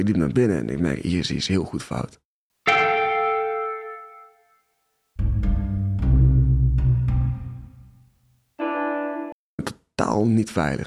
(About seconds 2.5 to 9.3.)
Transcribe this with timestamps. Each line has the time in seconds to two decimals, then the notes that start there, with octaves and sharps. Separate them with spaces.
2.67 A4 F5 G5
5.19 G#2
5.43 G2
5.99 B1 C3
6.78 B2
7.08 C4
8.60 D4 E4 B4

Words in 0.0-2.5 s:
Ik liep naar binnen en ik merk, hier is iets heel goed fout.